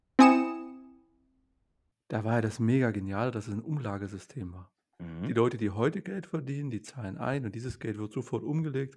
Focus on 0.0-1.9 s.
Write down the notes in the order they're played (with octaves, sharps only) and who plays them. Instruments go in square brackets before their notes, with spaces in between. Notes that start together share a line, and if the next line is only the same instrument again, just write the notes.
[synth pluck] C4 E4 G#5 D#6 C#7 E7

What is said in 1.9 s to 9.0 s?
Da war ja das mega genial, dass es ein Umlagesystem war. Mhm. Die Leute, die heute Geld verdienen, die zahlen ein und dieses Geld wird sofort umgelegt